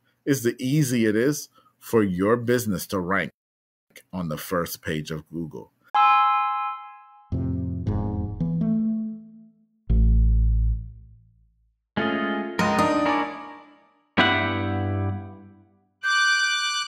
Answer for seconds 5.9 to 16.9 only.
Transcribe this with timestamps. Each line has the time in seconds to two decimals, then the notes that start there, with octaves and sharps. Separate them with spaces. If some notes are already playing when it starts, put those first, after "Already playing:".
5.95 G#5 C6 E6
7.32 F2 A2 C3
7.86 E1 F2 G#2 F3
8.40 E3 B3
8.61 A3
9.90 A1
11.97 G#3 A3 C#4 F4 D#5
12.59 C#2 G#3 A#4 D#5 A#5
12.78 D4 D#4 D#6
13.06 E4 A#4 C#5 D5 G#5
14.18 G2 B3 E4 G4 E5 F#5
16.04 D6 F#6 G6